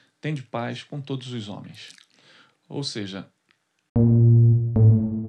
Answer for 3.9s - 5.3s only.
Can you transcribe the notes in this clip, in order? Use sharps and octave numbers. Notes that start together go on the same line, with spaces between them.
A#2
A2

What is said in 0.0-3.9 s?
tende paz com todos os homens. Ou seja,